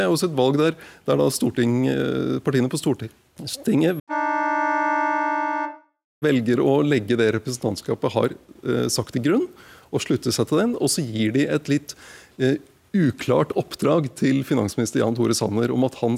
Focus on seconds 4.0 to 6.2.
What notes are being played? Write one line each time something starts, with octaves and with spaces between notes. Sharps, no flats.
D4 D#4